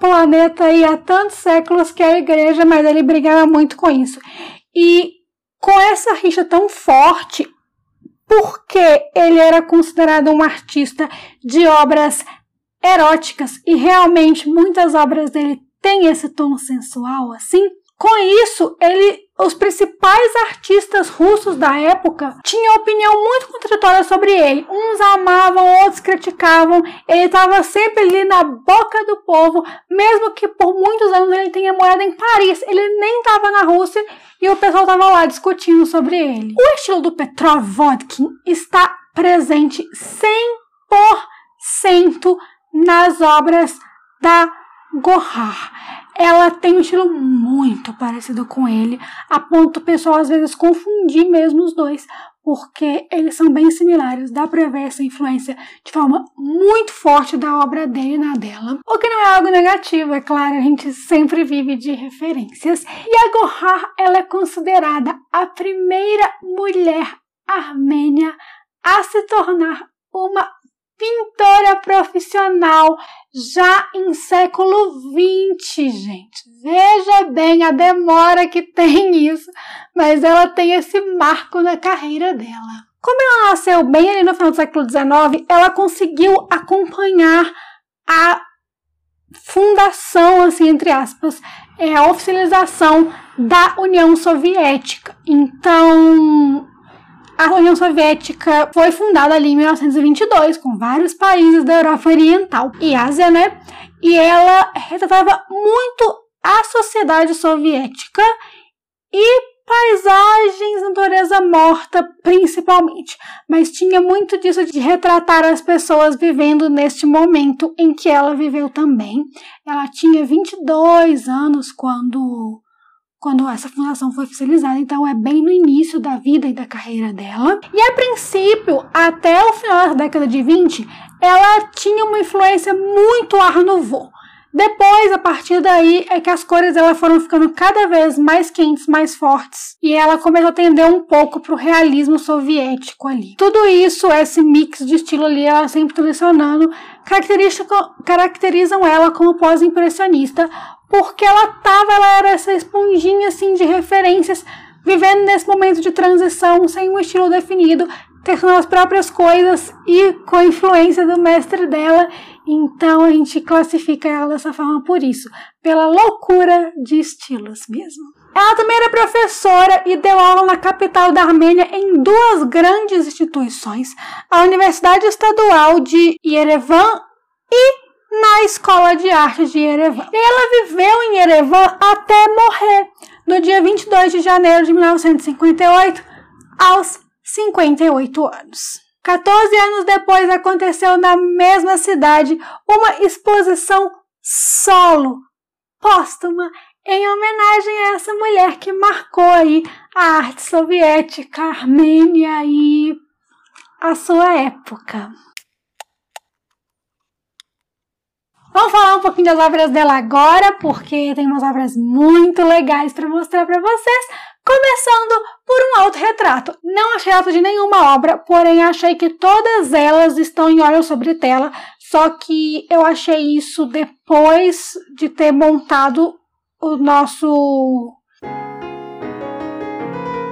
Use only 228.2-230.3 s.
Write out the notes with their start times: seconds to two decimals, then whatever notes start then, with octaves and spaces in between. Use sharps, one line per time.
228.22 C#3 G#3 B3 G#4
228.61 F4
229.01 B2 G#3 B3 D#4
229.21 C#4
229.40 D#4
229.61 G#4
229.79 C#3 F3 A#3 A#4
229.93 B4
230.05 B4
230.14 A#4